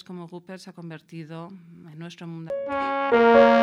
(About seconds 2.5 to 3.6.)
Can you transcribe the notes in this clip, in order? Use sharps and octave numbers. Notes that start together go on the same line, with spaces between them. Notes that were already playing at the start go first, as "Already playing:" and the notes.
Already playing: C#5
C#4
A#3 A#4
C#5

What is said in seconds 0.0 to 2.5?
como Rupert se ha convertido en nuestro mundo